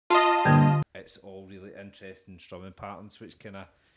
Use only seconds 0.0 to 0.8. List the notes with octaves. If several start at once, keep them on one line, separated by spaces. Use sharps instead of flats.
F4 D#5 A5 C6
G2 A#2 D3 G3 G6 G#6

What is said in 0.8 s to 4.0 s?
It's all really interesting strumming patterns, which kind of